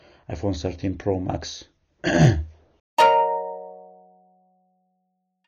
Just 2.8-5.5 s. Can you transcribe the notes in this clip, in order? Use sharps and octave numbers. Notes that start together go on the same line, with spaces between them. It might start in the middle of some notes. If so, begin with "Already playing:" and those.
F#3 A#4 D#5 A#5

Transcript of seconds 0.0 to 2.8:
iPhone thirteen Pro Max